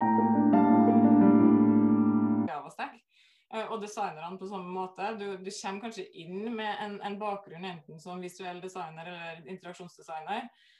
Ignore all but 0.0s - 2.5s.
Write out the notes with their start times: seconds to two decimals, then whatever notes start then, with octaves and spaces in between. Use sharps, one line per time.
0.01 A2 G5 A#5
0.18 A#3
0.35 D4
0.52 G3 F5 A5
0.70 A2
0.88 A#3
1.04 D4
1.21 G3
1.39 A2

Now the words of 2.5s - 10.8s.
Java-stack. Uh, og designerne på samme måte. Du, du kommer kanskje inn med en, en, bakgrunn enten som visuell designer eller interaksjonsdesigner.